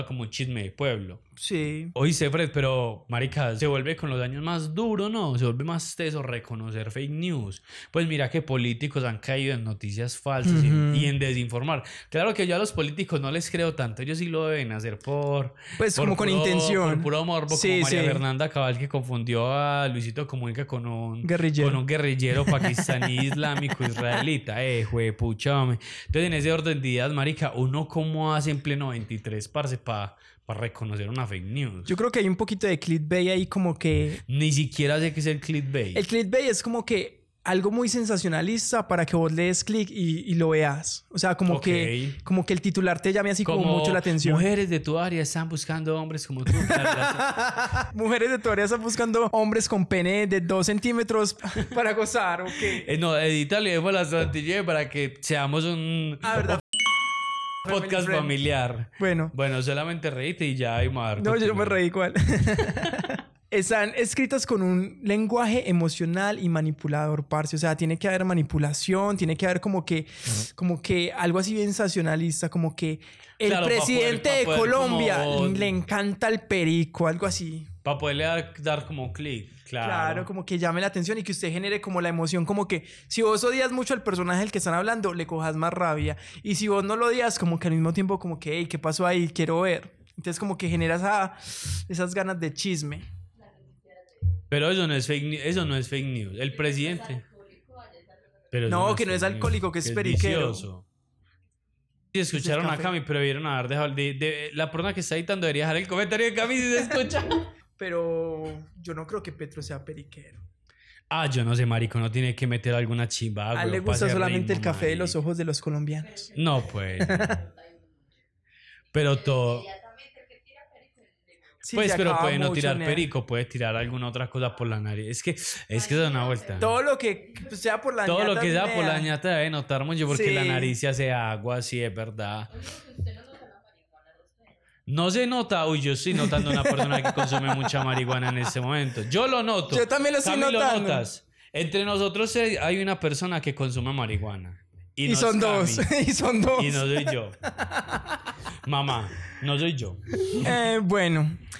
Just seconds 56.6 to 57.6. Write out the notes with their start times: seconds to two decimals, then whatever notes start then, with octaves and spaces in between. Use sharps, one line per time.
56.73 F#7
56.80 C#7
56.86 C#6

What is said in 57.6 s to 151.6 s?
un podcast friend. familiar. Bueno, Bueno, solamente reíte y ya, Aymar. no, yo me reí igual. Están escritas con un lenguaje emocional y manipulador, parce. O sea, tiene que haber manipulación, tiene que haber como que, como que algo así sensacionalista, como que el Claro, presidente poder- de poder Colombia como- le encanta el perico, algo así. Para poderle dar, dar como clic, claro. Claro. como que llame la atención y que usted genere como la emoción, como que si vos odias mucho al personaje del que están hablando, le cojas más rabia. Y si vos no lo odias, como que al mismo tiempo, como que, hey, ¿qué pasó ahí? Quiero ver. Entonces, como que genera esa- esas ganas de chisme. Pero eso no es fake news. Eso no es fake news. El presidente. Pero No, que no es alcohólico, que es periquero. vicioso. Sí, escucharon a. Cami, pero debieron haber dejado. de- de- la persona que está editando debería dejar el comentario de Cami si se escucha. Pero yo no creo que Petro sea periquero. ah, yo no sé, marico, no tiene que meter alguna chimba. A él le gusta solamente el café de los marico. ojos de los colombianos. No, pues. pero todo. Sí, pues, pero puede no tirar nea. perico, puede tirar alguna otra cosa por la nariz. Es que es que es una vuelta. Todo lo que sea por la Todo lo que sea por la ñata debe notar mucho porque Sí. la nariz se hace agua, sí, es verdad. No se nota, uy, yo estoy notando una persona que consume mucha marihuana en este momento. Yo lo noto. Yo también lo estoy notando. notas. Entre nosotros hay una persona que consume marihuana. Y, son dos. Y son dos. Y no soy yo. Mamá, no soy yo. Eh, bueno,